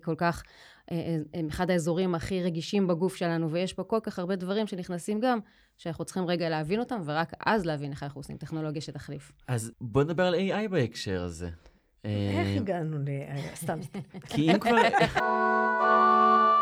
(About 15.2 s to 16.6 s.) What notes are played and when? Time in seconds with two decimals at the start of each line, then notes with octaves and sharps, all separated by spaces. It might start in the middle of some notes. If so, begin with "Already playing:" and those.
Already playing: A3 F#4 B4
15.79 A3 F#4 D5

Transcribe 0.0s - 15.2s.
כל כך, אה, אה, אחד האזורים הכי רגישים בגוף שלנו, ויש פה כל כך הרבה דברים שנכנסים גם, שאנחנו צריכים רגע להבין אותם, ורק אז להבין איך אנחנו עושים טכנולוגיה שתחליף. אז בוא נדבר על AI בהקשר הזה. איך אה, הגענו ל... אה, סתם. כי אם כבר,